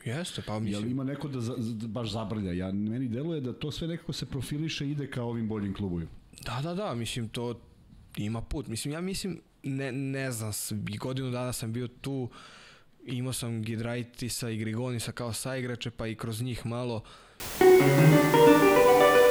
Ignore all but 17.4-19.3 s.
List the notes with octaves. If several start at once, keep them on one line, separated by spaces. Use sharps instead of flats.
F#4
C#3
D#3
D4
A#4
D4
G4
B4
F#5
D5
B4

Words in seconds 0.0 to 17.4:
Jeste, pa mislim. Je li ima neko da za, baš zabrlja? Ja, meni deluje da to sve nekako se profiliše i ide ka ovim boljim klubovima. Da, da, da, mislim, to ima put. Mislim, ja mislim, ne, ne znam, godinu dana sam bio tu, imao sam Gidraitisa i Grigonisa kao saigrače, pa i kroz njih malo